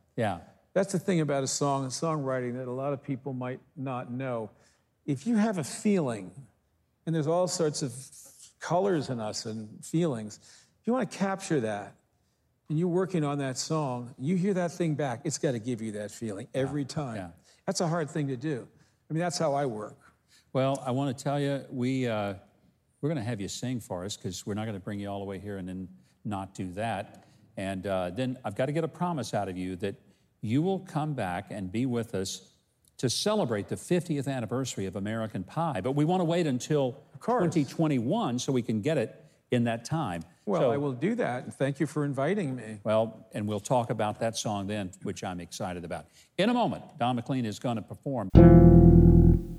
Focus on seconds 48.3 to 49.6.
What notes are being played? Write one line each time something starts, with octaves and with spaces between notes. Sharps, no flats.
E1 E3 F3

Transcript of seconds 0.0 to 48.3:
Yeah. That's the thing about a song and songwriting that a lot of people might not know. If you have a feeling, and there's all sorts of colors in us and feelings, if you want to capture that, and you're working on that song, you hear that thing back, it's got to give you that feeling every yeah. time. Yeah. That's a hard thing to do. I mean, that's how I work. Well, I want to tell you, we, uh, we're going to have you sing for us because we're not going to bring you all the way here and then not do that. And uh, then I've got to get a promise out of you that you will come back and be with us to celebrate the 50th anniversary of American Pie. But we want to wait until 2021 so we can get it in that time. Well, so, I will do that. And thank you for inviting me. Well, and we'll talk about that song then, which I'm excited about. In a moment, Don McLean is going to perform.